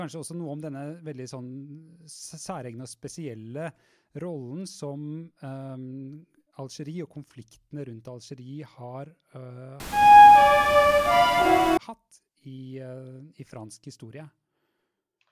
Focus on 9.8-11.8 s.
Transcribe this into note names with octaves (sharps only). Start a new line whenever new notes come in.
G#5
D5
F5 B5
E4 F#4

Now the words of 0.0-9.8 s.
kanskje også noe om denne veldig sånn særegne og spesielle rollen som eh, Algerie og konfliktene rundt Algerie har uh,